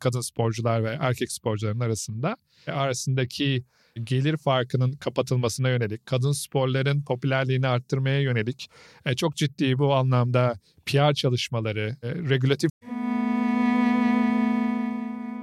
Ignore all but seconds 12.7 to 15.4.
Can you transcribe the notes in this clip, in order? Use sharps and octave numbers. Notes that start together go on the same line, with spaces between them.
A3 B3